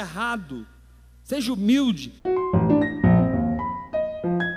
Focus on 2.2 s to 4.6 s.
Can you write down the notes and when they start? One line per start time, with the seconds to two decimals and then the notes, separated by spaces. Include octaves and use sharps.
2.25 F#4
2.36 C6
2.53 A1
2.70 D4
2.81 A#6
3.04 A#1
3.18 C4
3.33 D#2
3.59 B5
3.93 D#5
4.24 F3
4.40 G#6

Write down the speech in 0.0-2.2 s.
errado, seja humilde,